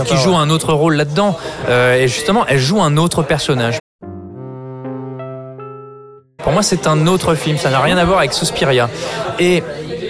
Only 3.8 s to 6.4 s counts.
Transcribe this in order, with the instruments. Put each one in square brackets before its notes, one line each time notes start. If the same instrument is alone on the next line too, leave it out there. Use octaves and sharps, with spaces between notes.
[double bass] F#2 [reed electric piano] G3 D4 F4
[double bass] C3
[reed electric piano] C4 G#4
E5
G#4 E6